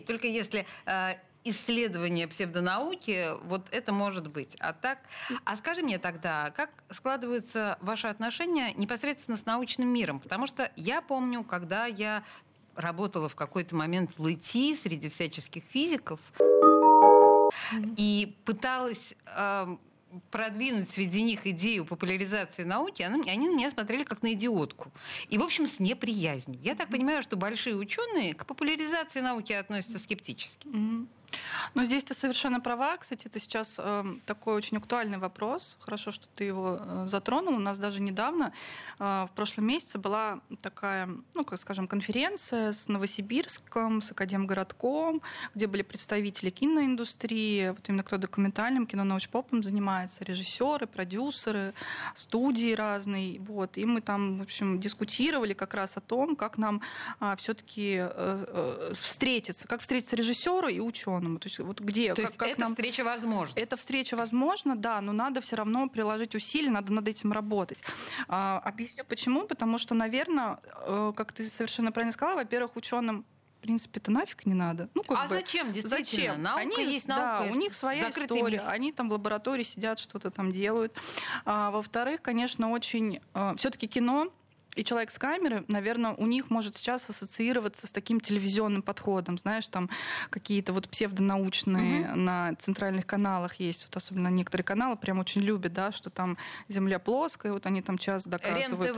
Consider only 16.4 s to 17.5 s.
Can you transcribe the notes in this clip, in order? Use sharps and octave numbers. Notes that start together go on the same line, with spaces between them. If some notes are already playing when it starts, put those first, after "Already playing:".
Already playing: D#4 G#4 B4 D5
D#4 D#6
A#5
G#4 B4 D5 G#5
G#5